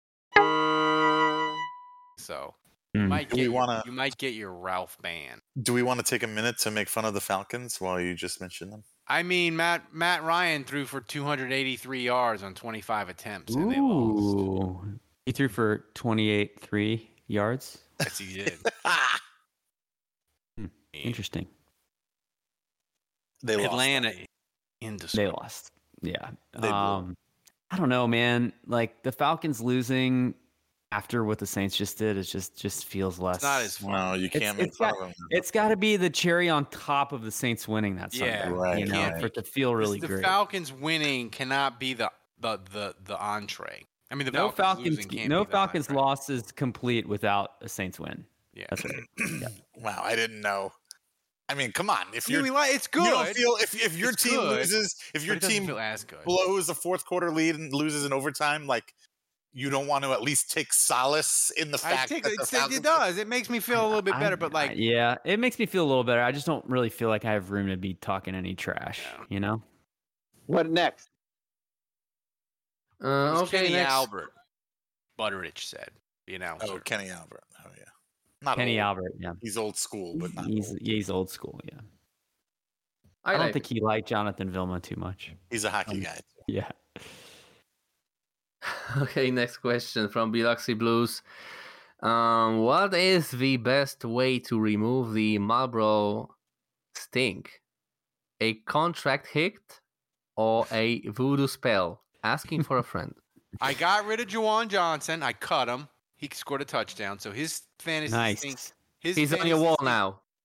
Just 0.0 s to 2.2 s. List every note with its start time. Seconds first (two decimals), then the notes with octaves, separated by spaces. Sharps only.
0.36 D#3 G#4 B5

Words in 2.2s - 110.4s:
So you Mm. might get we your- wanna- you might get your Ralph ban. Do we want to take a minute to make fun of the Falcons while you just mentioned them? I mean, Matt Matt Ryan threw for 283 yards on 25 attempts, and they lost. He threw for 28 three yards. Yes, he did. Interesting. They lost. Atlanta They lost. Yeah. They um, I don't know, man. Like the Falcons losing after what the Saints just did, it just just feels less. It's not as fun. No, you can't make it's fun got- of them. It's got to be the cherry on top of the Saints winning that Sunday. Yeah, Right, you know, right. for it to feel really the great. Falcons winning cannot be the the the, the entree. I mean, the no Falcons, Falcons, losing can't no be Falcons entree. loss is complete without a Saints win. Yeah, That's right. Wow, I didn't know. I mean, come on. If you're, mean, like, it's good. you don't feel if, if your It's team good, loses, if your but it doesn't team feel as good. blows a fourth quarter lead and loses in overtime, like you don't want to at least take solace in the I fact take that it, the it, Falcons it does. It makes me feel a little bit I- better, but like, yeah, it makes me feel a little better. I just don't really feel like I have room to be talking any trash. You know. What next? Uh, okay, Kenny next. Albert. Butteridge said. The announcer. Oh, Kenny Albert. Oh yeah. Not Kenny old. Albert, yeah. He's old school, but not He's old. he's old school, yeah. I I, don't like think he liked Jonathan Vilma too much. He's a hockey guy. Yeah. Okay, next question from Biloxi Blues. Um, what is the best way to remove the Marlboro stink? A contract hit or a voodoo spell? Asking for a friend. I got rid of Juwan Johnson. I cut him. He scored a touchdown. So his fantasy Nice. stink, his He's on your wall stink now.